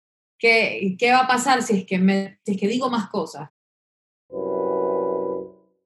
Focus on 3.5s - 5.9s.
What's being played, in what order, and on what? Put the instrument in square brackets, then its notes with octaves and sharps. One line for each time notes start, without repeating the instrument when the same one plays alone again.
[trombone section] C2 F#2 B4